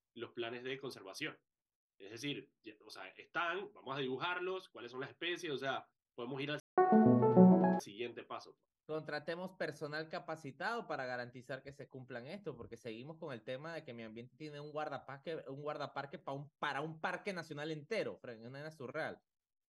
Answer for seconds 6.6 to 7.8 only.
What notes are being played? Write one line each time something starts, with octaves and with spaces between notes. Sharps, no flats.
F#4
A3
B2
A4
F#3
E4
G#5